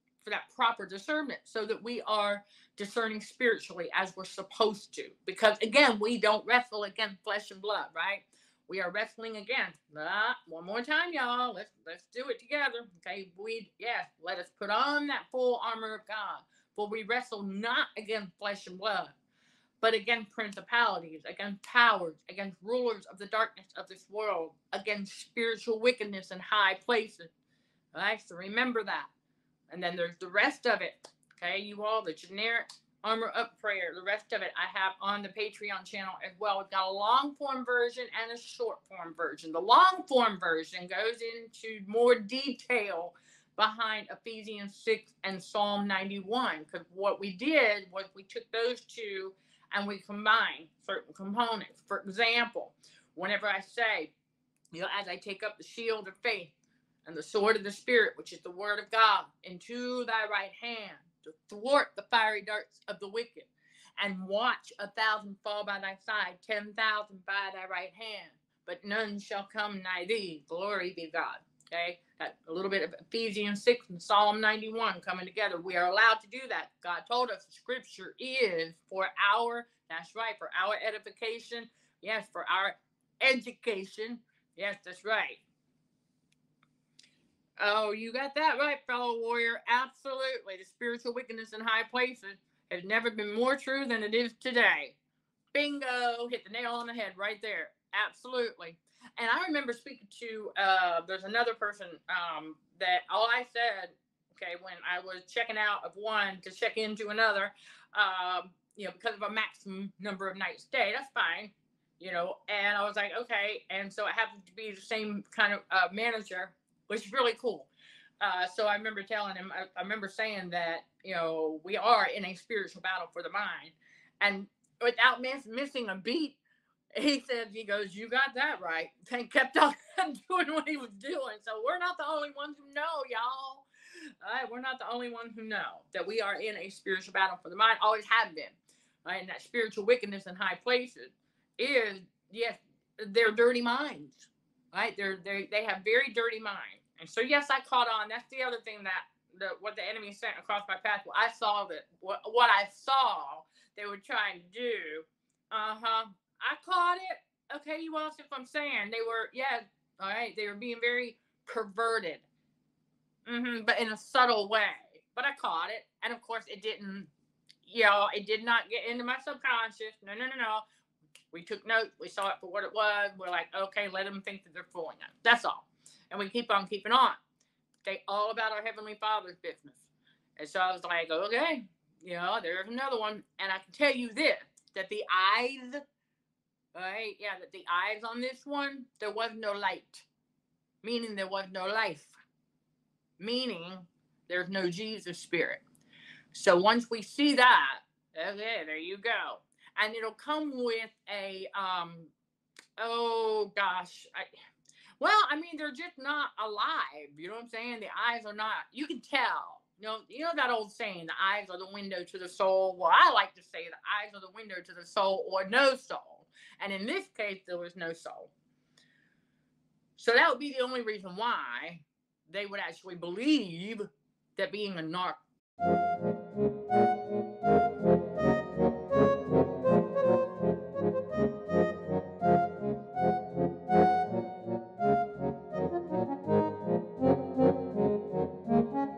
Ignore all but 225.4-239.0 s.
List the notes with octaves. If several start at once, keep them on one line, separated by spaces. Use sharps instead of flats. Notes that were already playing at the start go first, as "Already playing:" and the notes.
F#2 F3 G#3 F5
A#2 F3 G#3
D#2 C#3 G#3
A#2 G#3 F#5
A#2 G#3
F2 D#3 G#3 F5
F2 C3 F3 G#3
D#2 C#3 F#3 D#5
D#2 D#3 F#3
F2 C#3 G#3 C#5
F2 C3 D#3 F#3
A#2 F3 G#3 C5
C#5
A#2 F#3 C5
F2 C3 F3 G#3
G#2 F3 G#3 C#5
C5
D#2 C#3 G#3 D#5
F#2 F3 G#3 D#5
F#2 D#3 F#3
F#2 C#3 F3 G#3 F5
D#2 C#3 G#3
F2 C3 F3 G#3 F#5
F2 C#3 F3
F#2 F3 G#3 F#5
A#2 F#3
A#2 F#3
D#2 C#3 G#3 F5
D#2 C#3 F#3
F2 D#3 F#3 D#5
F4
A#2 F#3 D#4
C#4
G#2 D#3 G#3 D#4
A#2 F3 G#3
F#2 C#3 F#3 C4
F#2 D#3 F#3 C4
F2 C#3 F#3 G#3
F2 D#3 F#3
D#2 D#3 G#3 A#3
C#4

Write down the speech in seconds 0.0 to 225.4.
for that proper discernment so that we are discerning spiritually as we're supposed to. Because again, we don't wrestle against flesh and blood, right? We are wrestling again. Ah, one more time, y'all. Let's let's do it together. Okay. We yes let us put on that full armor of God. For we wrestle not against flesh and blood, but against principalities, against powers, against rulers of the darkness of this world, against spiritual wickedness in high places. Right, so remember that. And then there's the rest of it. Okay, you all, the generic armor up prayer. The rest of it I have on the Patreon channel as well. We've got a long form version and a short form version. The long form version goes into more detail behind Ephesians 6 and Psalm 91. Because what we did was we took those two and we combined certain components. For example, whenever I say, you know, as I take up the shield of faith, and the sword of the Spirit, which is the word of God, into thy right hand to thwart the fiery darts of the wicked, and watch a thousand fall by thy side, ten thousand by thy right hand, but none shall come nigh thee. Glory be God. Okay, a little bit of Ephesians 6 and Psalm 91 coming together. We are allowed to do that. God told us scripture is for our, that's right, for our edification. Yes, for our education. Yes, that's right. Oh, you got that right, fellow warrior. Absolutely. The spiritual wickedness in high places has never been more true than it is today. Bingo. Hit the nail on the head right there. Absolutely. And I remember speaking to, uh, there's another person um, that all I said, okay, when I was checking out of one to check into another, um, you know, because of a maximum number of nights stay, that's fine, you know. And I was like, okay. And so it happened to be the same kind of uh, manager which is really cool. Uh, so I remember telling him, I, I, remember saying that, you know, we are in a spiritual battle for the mind. And without miss, missing a beat, he said, he goes, you got that right. And kept on doing what he was doing. So we're not the only ones who know, y'all. All right, we're not the only ones who know that we are in a spiritual battle for the mind, always have been. Right? And that spiritual wickedness in high places is, yes, they're dirty minds. Right? They're they they have very dirty minds and so, yes, I caught on. That's the other thing that the, what the enemy sent across my path. Well, I saw that what, what I saw they were trying to do. Uh huh. I caught it. Okay, you asked if I'm saying they were, yeah, all right, they were being very perverted, mm-hmm, but in a subtle way. But I caught it, and of course, it didn't. You know, it did not get into my subconscious. No, no, no, no. We took note. We saw it for what it was. We're like, okay, let them think that they're fooling us. That's all. And we keep on keeping on. They all about our Heavenly Father's business. And so I was like, okay, you know, there's another one. And I can tell you this that the eyes, right? Yeah, that the eyes on this one, there was no light, meaning there was no life, meaning there's no Jesus spirit. So once we see that, okay, there you go. And it'll come with a, um, oh gosh, I, well, I mean, they're just not alive. You know what I'm saying? The eyes are not, you can tell you know, you know that old saying, the eyes are the window to the soul. Well, I like to say the eyes are the window to the soul or no soul. And in this case, there was no soul. So that would be the only reason why they would actually believe that being a narc